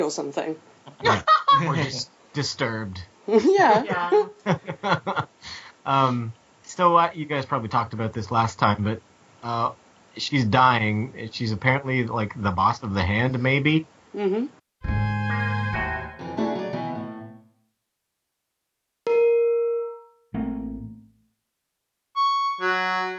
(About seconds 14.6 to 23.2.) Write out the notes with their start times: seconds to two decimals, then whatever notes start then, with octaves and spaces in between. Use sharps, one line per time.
14.84 G#2 D3 C5 G#5
15.29 A#3
15.73 D#2 A2 F#4
16.19 F2 E3
16.37 A3 D4 E4 F#4 G#4
16.55 F#3 D5
16.73 D#3 E3 B3
16.95 A2
19.07 A#4
20.34 A1 A3 A#3 C4
22.16 C#6
22.61 F#3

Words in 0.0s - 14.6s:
or something? or just disturbed. yeah. Yeah. um, so uh, you guys probably talked about this last time, but uh, she's dying. She's apparently like the boss of the hand, maybe, hmm